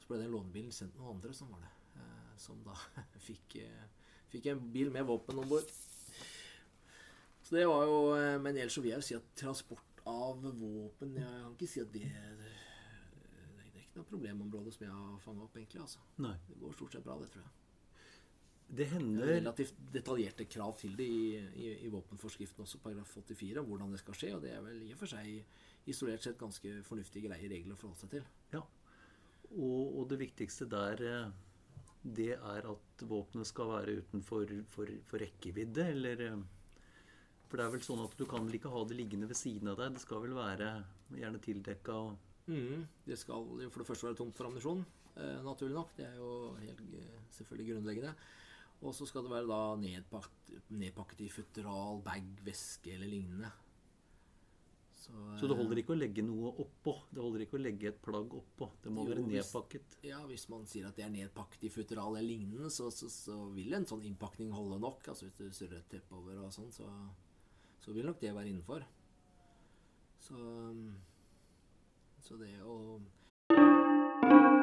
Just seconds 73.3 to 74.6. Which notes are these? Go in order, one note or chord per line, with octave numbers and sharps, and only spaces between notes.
E4
D4
C4
D4